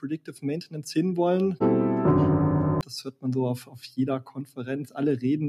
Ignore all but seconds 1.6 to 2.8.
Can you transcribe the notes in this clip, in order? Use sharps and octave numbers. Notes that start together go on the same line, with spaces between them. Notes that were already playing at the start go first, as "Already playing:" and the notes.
Already playing: B2 G3 C4 E4 A4
G#1 F#2 D3